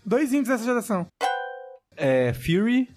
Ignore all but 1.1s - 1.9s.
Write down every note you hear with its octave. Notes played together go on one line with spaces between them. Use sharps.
B4 C5 F#5 G5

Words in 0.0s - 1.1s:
Dois indies dessa geração.